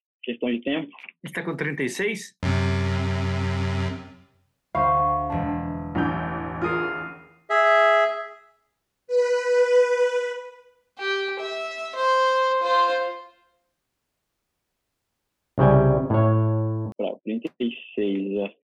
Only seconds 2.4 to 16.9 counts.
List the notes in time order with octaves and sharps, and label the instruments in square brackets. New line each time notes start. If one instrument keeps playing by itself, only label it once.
[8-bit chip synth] F#2 C3
[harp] D2 [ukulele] C5 F5 [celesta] B5 C#6
[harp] E1 D4 [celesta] A5
[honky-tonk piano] A1 E3 G6
[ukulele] F4 G#4 A#4 [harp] F5 D#6 C7
[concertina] G#4 E5
[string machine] B4
[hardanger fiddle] G4
E5
C5
F4 C5
[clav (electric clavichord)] C2 C#3 G3 G5 G#5
A2 C#5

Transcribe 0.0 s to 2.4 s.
questão de tempo. Ele tá com 36?